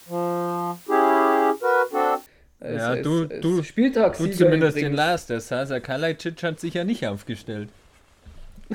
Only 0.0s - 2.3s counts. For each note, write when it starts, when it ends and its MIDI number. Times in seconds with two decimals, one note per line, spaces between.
0.08 0.71 53
0.89 1.50 61
0.89 1.50 64
0.89 1.50 67
0.89 1.50 68
1.63 1.82 66
1.63 1.82 70
1.63 1.82 71
1.93 2.14 60
1.93 2.14 62
1.93 2.14 66
1.93 2.14 69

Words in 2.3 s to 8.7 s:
als, Ja, als, du- als du- Du Spieltagssieger zumindest den. Lars, der Sasa Kalajdzic hat sich ja nicht aufgestellt.